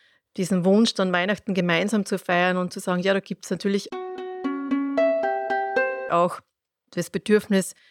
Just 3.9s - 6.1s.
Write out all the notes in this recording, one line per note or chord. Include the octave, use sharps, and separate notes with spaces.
F#4
F#4
C#4
C#4
E5
G4
G4
C5